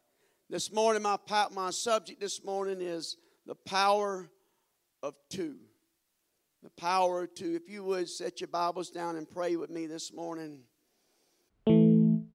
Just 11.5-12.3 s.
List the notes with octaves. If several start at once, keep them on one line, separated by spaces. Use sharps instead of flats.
E3 A3